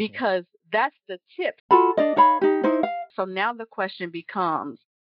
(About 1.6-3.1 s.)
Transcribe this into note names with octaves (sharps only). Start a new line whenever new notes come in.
F4 F#4 A4 B5
D4 D5 D#5
D#4 C#5 F5 B5
D#4 G4
D#4 E4 C5
F5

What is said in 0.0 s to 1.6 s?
because that's the tip.